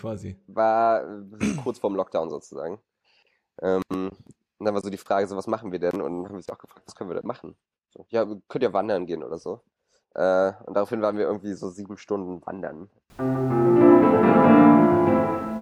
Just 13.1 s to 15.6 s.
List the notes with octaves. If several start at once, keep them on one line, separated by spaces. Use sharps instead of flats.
C3
C3
A#2
F3
D4
A#2 C4 E4
C4 E4
F3
A3 C4
A2 A3
G3 A#3
E3
A3 C4
A2 A#3 D4
E3
F3
A2
A2 C4 E4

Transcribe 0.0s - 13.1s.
quasi. War äh, kurz vorm Lockdown sozusagen. Ähm, und dann war so die Frage, so was machen wir denn? Und dann haben wir sie auch gefragt, was können wir denn machen? So, ja, könnt ihr wandern gehen oder so. Äh, und daraufhin waren wir irgendwie so sieben Stunden wandern.